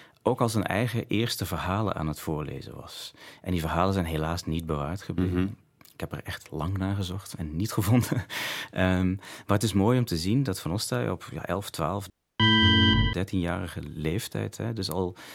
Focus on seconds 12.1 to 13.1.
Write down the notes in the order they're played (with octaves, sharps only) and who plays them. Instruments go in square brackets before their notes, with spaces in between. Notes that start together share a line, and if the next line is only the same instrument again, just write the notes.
[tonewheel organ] A2 B5 G6
[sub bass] F#2
G1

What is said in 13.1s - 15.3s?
13-jarige leeftijd... Hè, dus al